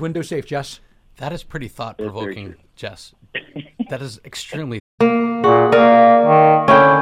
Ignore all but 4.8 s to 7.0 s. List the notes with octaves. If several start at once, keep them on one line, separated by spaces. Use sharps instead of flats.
A#3
A#2 F#4 G#4
A#3 A#4 D5
D#3
D3 C#4 E4 C#5 G5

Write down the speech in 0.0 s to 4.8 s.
windows safe, Jess. That is pretty thought provoking, Jess. that is extremely